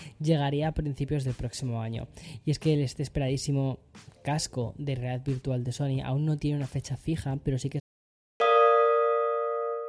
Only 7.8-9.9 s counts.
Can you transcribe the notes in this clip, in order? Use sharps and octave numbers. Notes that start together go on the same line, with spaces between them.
A#4 D5 F5 D#6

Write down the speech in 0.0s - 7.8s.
llegaría a principios del próximo año. Y es que el este esperadísimo casco de realidad virtual de Sony aún no tiene una fecha fija, pero sí que